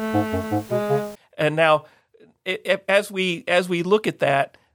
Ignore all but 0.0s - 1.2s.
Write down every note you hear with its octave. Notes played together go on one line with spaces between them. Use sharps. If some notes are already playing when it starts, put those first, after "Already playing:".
Already playing: A3
G#2
F#2
G#2
B2 G#3
C#3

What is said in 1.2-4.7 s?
And now, i- i- as we as we look at that,